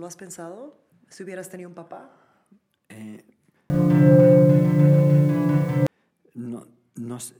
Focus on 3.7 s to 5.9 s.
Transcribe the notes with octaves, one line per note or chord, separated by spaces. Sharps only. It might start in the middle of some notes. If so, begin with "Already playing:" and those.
Already playing: D3 F3
C3
D3
D3
C3
D3
D3
D3
E3
D3
C3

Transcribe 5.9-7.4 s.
no, no,